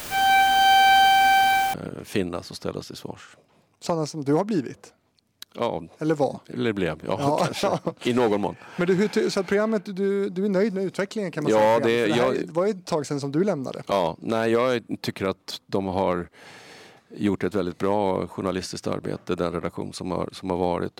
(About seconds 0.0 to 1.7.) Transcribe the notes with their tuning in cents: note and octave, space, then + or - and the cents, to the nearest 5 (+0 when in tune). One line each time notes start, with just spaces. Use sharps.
G5 -15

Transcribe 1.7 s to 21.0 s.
finnas och ställas till svars. Sådana som du har blivit? Ja, eller var? Eller blev, ja, ja. kanske. I någon mån. Men du, hur, så programmet, du, du är nöjd med utvecklingen kan man ja, säga? Det, det, jag, det var ju ett tag sedan som du lämnade. Ja, nej jag tycker att de har gjort ett väldigt bra journalistiskt arbete, den redaktion som har, som har varit.